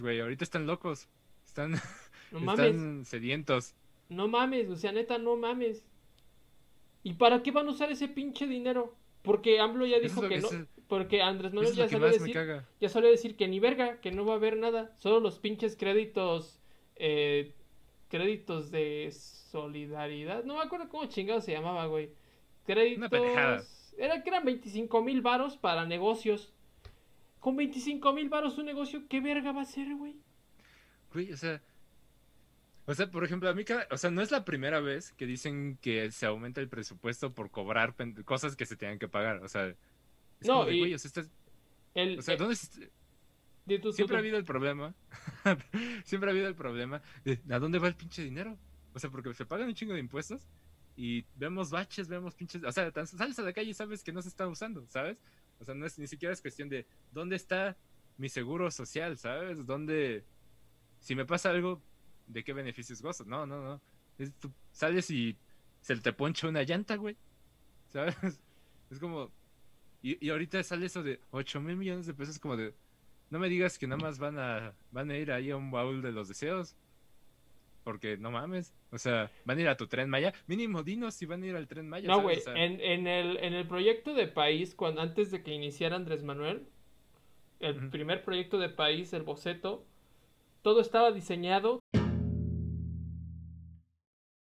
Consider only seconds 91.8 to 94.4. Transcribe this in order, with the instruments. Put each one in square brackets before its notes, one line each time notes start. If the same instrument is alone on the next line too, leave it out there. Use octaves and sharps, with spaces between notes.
[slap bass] E2 A#2 F3 G#3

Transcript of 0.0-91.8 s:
güey. Ahorita están locos. Están, No mames, están sedientos. no mames, o sea, neta, no mames. ¿Y para qué van a usar ese pinche dinero? Porque AMLO ya dijo que que no. Porque Andrés Manuel ya salió decir. ya salió a decir que ni verga, que no va a haber nada, solo los pinches créditos, eh, créditos de solidaridad, no me acuerdo cómo chingado se llamaba, güey. Una. Créditos, era que eran 25 mil varos para negocios. Con 25 mil varos un negocio, ¿qué verga va a ser, güey? Güey, o sea. O sea, por ejemplo, a mí cada- O sea, no es la primera vez que dicen que se aumenta el presupuesto por cobrar cosas que se tenían que pagar. O sea. Es No, como de, y- güey, o sea, estás- El, o sea, eh, ¿dónde es- di tú, tú, Siempre ha habido el problema. Siempre ha habido el problema de ¿a dónde va el pinche dinero? O sea, porque se pagan un chingo de impuestos y vemos baches, vemos pinches. O sea, tan- sales a la calle y sabes que no se está usando, ¿sabes? O sea, no es ni siquiera es cuestión de ¿dónde está mi seguro social, ¿sabes? ¿Dónde. Si me pasa algo, ¿de qué beneficios gozo? No, no, no. Es, tú sales y se te poncha una llanta, güey. ¿Sabes? Es como. Y, y ahorita sale eso de 8 mil millones de pesos, como de. No me digas que nada más van a, van a ir ahí a un baúl de los deseos. Porque no mames. O sea, van a ir a tu tren Maya. Mínimo dinos si van a ir al tren Maya. No, güey, O sea, en, en el, en el proyecto de país, cuando, antes de que iniciara Andrés Manuel, el primer proyecto de país, el boceto, todo estaba diseñado,